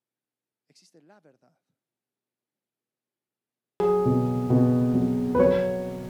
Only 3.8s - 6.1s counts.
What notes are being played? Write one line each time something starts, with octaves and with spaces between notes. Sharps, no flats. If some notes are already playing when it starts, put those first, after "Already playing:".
Already playing: F#3 G#4
B2
B2
F#3
B4
F#3 C#5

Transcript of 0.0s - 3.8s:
Existe la verdad.